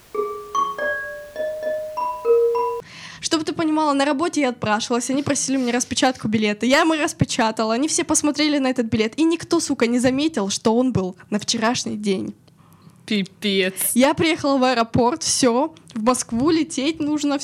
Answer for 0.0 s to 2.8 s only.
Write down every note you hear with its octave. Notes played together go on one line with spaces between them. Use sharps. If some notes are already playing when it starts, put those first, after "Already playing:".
G#4
C#6
D5
D#5
D#5
B5
A#4
B5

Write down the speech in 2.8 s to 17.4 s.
Чтобы ты понимала, на работе я отпрашивалась, они просили мне распечатку билета. Я ему распечатала, они все посмотрели на этот билет, и никто, сука, не заметил, что он был на вчерашний день. Пипец. Я приехала в аэропорт, все, в Москву лететь нужно,